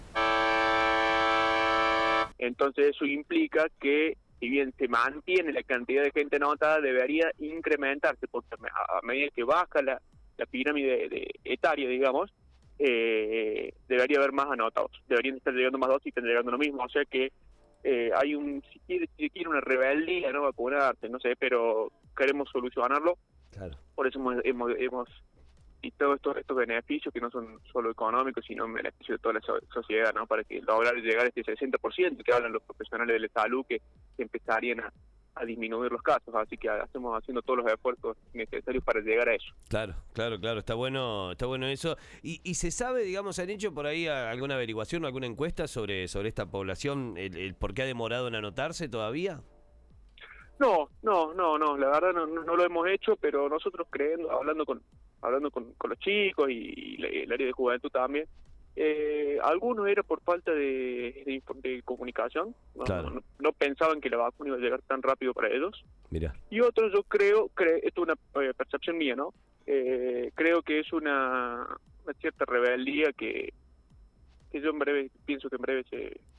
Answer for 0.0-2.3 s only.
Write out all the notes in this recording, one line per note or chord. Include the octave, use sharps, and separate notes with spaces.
E4 A4 C#5 D5 G5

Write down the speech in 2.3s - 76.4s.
Entonces eso implica que si bien se mantiene la cantidad de gente anotada, debería incrementarse, porque a medida que baja la, la pirámide de- etaria, digamos, eh, debería haber más anotados. Deberían estar llegando más dosis y están llegando lo mismo. O sea que eh, hay un, si quiere, si quiere una rebeldía, no vacunarse, no sé, pero queremos solucionarlo. Claro. Por eso hemos, hemos, hemos y todos estos, estos beneficios que no son solo económicos, sino en beneficio de toda la so- sociedad, ¿no? Para que lograr llegar a este 60% que hablan los profesionales de la salud que, que empezarían a, a disminuir los casos. Así que hacemos haciendo todos los esfuerzos necesarios para llegar a eso. Claro, claro, claro, está bueno, está bueno eso. Y, y se sabe, digamos, han hecho por ahí alguna averiguación o alguna encuesta sobre, sobre esta población, el, el por qué ha demorado en anotarse todavía. No, no, no, no, la verdad no, no lo hemos hecho, pero nosotros creyendo, hablando con hablando con, con los chicos y, el área de juventud también, eh, algunos era por falta de, de, comunicación, no, pensaban que la vacuna iba a llegar tan rápido para ellos. Mira. Y otros yo creo, creo esto es una eh, percepción mía, ¿no? Eh, creo que es una, una cierta rebeldía que, que yo en breve, pienso que en breve se,